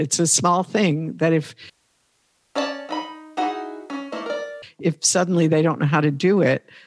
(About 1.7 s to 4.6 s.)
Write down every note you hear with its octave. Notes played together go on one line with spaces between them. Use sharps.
C#4 C#5 D5 F5 A5
D4 D#4 B5
D#4 E4 F#4 G#4 F#5
C#4
A3 A#3 E4
A#4 D5